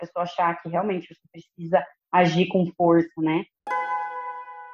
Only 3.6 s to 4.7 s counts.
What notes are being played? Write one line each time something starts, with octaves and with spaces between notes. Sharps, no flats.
B4 G#5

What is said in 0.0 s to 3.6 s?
pessoa achar que realmente você precisa agir com força, né?